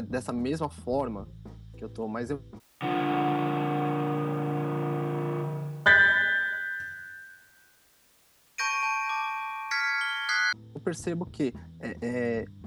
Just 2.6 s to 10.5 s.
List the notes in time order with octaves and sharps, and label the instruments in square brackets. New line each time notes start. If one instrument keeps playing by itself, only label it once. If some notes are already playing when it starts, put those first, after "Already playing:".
[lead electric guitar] D3 F3
[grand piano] F#6 G6 A6 B6
[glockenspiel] A5 C#6 G6 A#6 D7 D#7
A5 D7
A5 D6
F6 G#6 A#6 B6 C#7
G7
D#6 F#6 G#6 B6 C7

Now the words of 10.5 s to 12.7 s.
eu percebo que é, é,